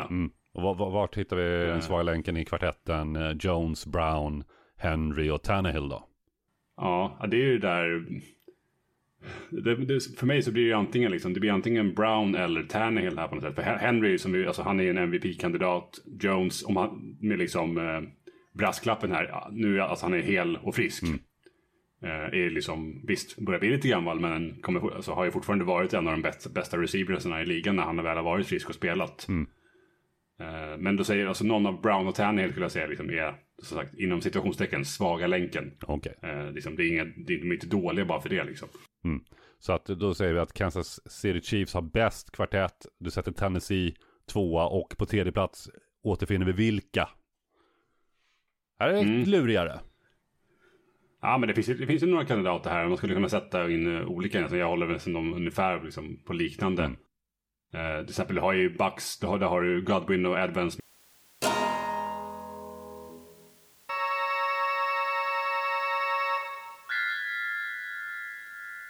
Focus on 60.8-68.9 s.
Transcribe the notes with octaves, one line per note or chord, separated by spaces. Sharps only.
E2 G#3 F5 A#5
C#5 A#5 E6
F6 F#6 G#6 A6 B6 C7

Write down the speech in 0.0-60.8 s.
Mm. Och vart hittar vi den svaga länken i kvartetten? Eh, Jones, Brown, Henry och Tannehill då? Ja, det är ju där... Det, det, för mig så blir det antingen, liksom, det blir antingen Brown eller Tannehill här på något sätt. För Henry, som vi, alltså, han är en MVP-kandidat. Jones, om han, med liksom eh, brasklappen här, nu alltså han är hel och frisk. Mm. Eh, är liksom, visst, börjar bli lite gammal men kommer, alltså, har ju fortfarande varit en av de bästa, bästa receiversarna i ligan när han väl har varit frisk och spelat. Mm. Eh, men då säger alltså någon av Brown och Tannehill skulle jag säga liksom är som sagt, inom situationstecken svaga länken. Okay. Eh, liksom, det är inga, de är inte dåliga bara för det liksom. Mm. Så att då säger vi att Kansas City Chiefs har bäst kvartett. Du sätter Tennessee tvåa och på tredje plats återfinner vi vilka? Här är det mm. lurigare. Ja, men det finns, det finns ju några kandidater här. Man skulle kunna sätta in uh, olika. Alltså jag håller med dem ungefär liksom, på liknande. Mm. Uh, till exempel, du har ju Bucks, där har, där har du Godwin och Advance